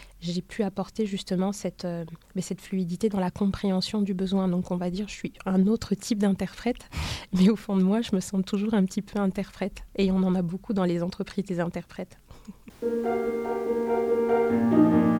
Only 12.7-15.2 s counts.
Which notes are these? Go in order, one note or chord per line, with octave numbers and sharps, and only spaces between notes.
A#3
G4 A#4 F5
A#3
G4 A#4 F5
A#3
G4 A#4 F5
A#3
G4 A#4 F5
A#2
F3 D#4
A#2